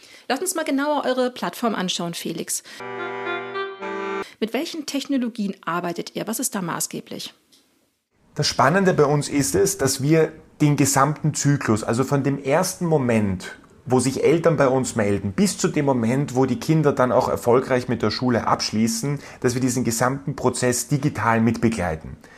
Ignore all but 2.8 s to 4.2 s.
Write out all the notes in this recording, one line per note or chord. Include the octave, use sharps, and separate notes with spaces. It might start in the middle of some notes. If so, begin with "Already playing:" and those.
Already playing: B2 G3
F4
F4
G4
A2 G3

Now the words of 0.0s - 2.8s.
Lass uns mal genauer eure Plattform anschauen, Felix.